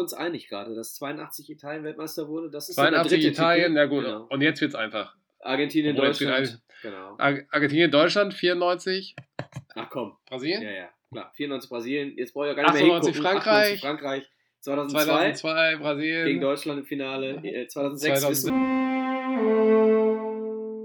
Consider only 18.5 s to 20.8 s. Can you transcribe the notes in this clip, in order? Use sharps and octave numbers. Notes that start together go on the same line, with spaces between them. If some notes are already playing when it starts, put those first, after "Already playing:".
Already playing: C4
A3